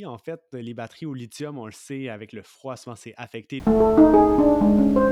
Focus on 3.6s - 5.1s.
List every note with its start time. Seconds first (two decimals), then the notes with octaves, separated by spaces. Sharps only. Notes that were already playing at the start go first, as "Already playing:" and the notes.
3.67 A3
3.80 A4
3.98 D#4
4.14 G#4
4.38 D4
4.61 G#3
4.78 C#4
4.96 C5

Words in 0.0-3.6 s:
En fait, les batteries au lithium, on le sait, avec le froid, souvent c'est affecté.